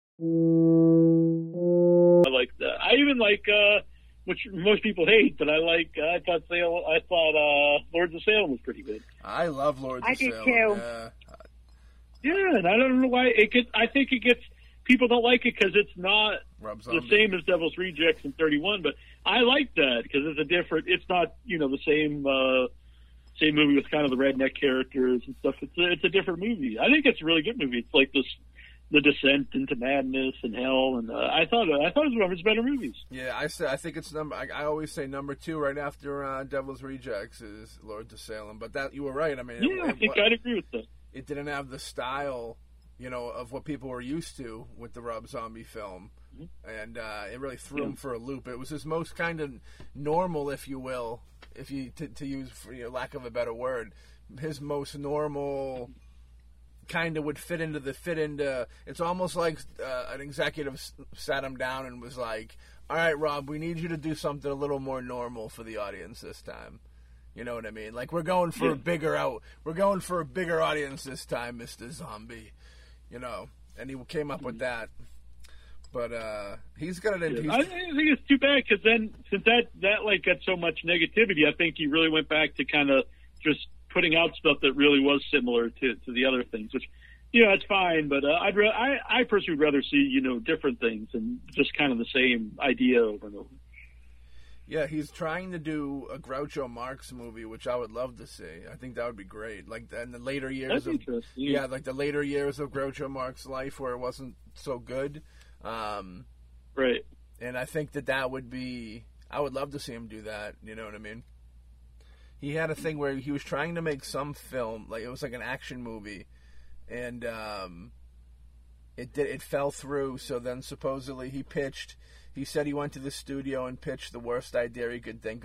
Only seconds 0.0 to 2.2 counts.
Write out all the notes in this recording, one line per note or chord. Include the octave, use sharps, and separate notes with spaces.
E3
F3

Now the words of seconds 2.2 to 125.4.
I like the, I even like uh, which most people hate, but I like. Uh, I thought Salem, I thought uh, Lords of Salem was pretty good. I love Lords I of do Salem. too. Yeah. Yeah, and I don't know why it gets. I think it gets people don't like it because it's not the same as Devil's Rejects in 31, but I like that because it's a different. It's not you know the same uh, same movie with kind of the redneck characters and stuff. It's a, it's a different movie. I think it's a really good movie. It's like this the descent into madness and hell, and uh, I thought I thought it was one of his better movies. Yeah, I say I think it's number. I, I always say number two right after uh, Devil's Rejects is Lord of Salem. But that you were right. I mean, Yeah, I it, think it, I'd agree with that. it didn't have the style, you know, of what people were used to with the Rob Zombie film, and uh, it really threw him for a loop. It was his most kind of normal, if you will, if you to, to use for you know, lack of a better word, his most normal kind of would fit into the fit into. It's almost like uh, an executive s- sat him down and was like, "All right, Rob, we need you to do something a little more normal for the audience this time." You know what I mean? Like we're going for a bigger out. We're going for a bigger audience this time, Mister Zombie. You know, and he came up with that. But uh he's got it in. Mm-hmm. I, I think it's too bad because then since that that like got so much negativity, I think he really went back to kind of just putting out stuff that really was similar to to the other things, which you know it's fine. But uh, I'd ra- I I personally would rather see you know different things and just kind of the same idea over and over. Yeah, he's trying to do a Groucho Marx movie, which I would love to see. I think that would be great. Like in the later years That's of interesting. yeah, like the later years of Groucho Marx's life where it wasn't so good. Um, right. and I think that that would be. I would love to see him do that. You know what I mean? He had a thing where he was trying to make some film, like it was like an action movie, and um, it did it fell through. So then supposedly he pitched. He said he went to the studio and pitched the worst idea he could think